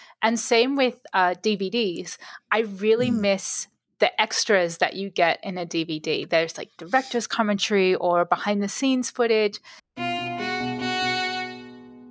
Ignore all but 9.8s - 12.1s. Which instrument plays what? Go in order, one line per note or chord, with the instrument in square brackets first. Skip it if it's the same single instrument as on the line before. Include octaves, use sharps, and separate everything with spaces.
[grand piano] B2 [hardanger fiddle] F4
[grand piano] B2
[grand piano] G#3 [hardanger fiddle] F#4
[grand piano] B2
[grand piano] B2 [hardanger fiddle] F#4
[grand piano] B2